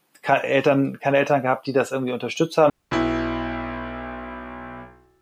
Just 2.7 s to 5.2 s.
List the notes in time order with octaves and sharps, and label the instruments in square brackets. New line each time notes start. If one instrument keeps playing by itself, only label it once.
[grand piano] B1 B2 E4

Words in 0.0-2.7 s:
keine Eltern, keine Eltern gehabt, die das irgendwie unterstützt haben.